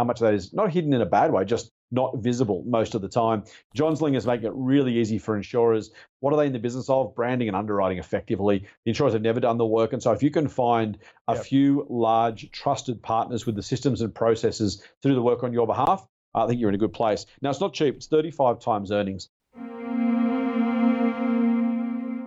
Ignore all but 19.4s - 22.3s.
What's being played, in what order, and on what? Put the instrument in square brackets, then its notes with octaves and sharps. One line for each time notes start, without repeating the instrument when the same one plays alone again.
[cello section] A#3 C4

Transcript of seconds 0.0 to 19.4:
much that is not hidden in a bad way, just not visible most of the time. Johns Lyng is making it really easy for insurers. What are they in the business of? Branding and underwriting effectively. The insurers have never done the work. And so if you can find a yep. few large trusted partners with the systems and processes to do the work on your behalf, I think you're in a good place. Now, it's not cheap. It's 35 times earnings.